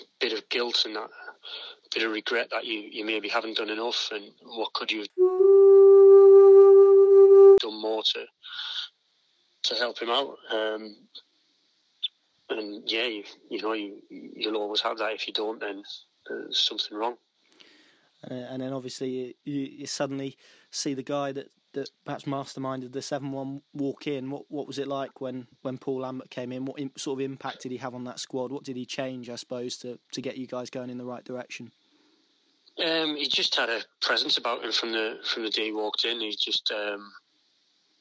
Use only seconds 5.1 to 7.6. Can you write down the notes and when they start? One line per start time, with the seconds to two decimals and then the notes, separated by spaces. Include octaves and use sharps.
5.18 F#4
5.39 G4
7.09 G4
7.29 G4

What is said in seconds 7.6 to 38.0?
done more to to help him out? Um, and yeah, you, you know, you you'll always have that. If you don't, then there's something wrong. Uh, and then obviously you, you, suddenly see the guy that, that perhaps masterminded the seven one walk in. What what was it like when, when Paul Lambert came in? What sort of impact did he have on that squad? What did he change, I suppose, to, to get you guys going in the right direction? Um, he just had a presence about him from the from the day he walked in. He just um,